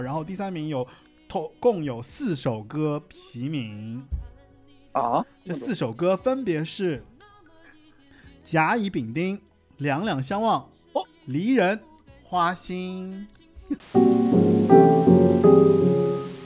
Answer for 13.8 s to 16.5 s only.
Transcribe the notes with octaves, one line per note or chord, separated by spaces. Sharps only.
A#2 G3 C4 F#4
G#2 F3 A#3 C#4
C3 E3 A3 C#4 G4
F#2 C#3 F3 A#3 C#4
G2 E3 G3 C4 G#4
C#3 F3